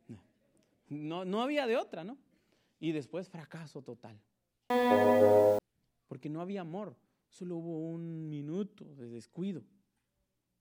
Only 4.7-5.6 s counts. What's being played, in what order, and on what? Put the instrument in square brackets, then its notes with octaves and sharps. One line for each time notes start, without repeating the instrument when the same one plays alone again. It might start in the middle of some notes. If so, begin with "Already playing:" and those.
Already playing: [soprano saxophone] B3
[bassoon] G#2
G#2